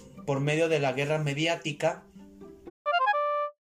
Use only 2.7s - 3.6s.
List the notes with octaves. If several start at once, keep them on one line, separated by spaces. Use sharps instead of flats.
D5
F5
C5
G#5
D5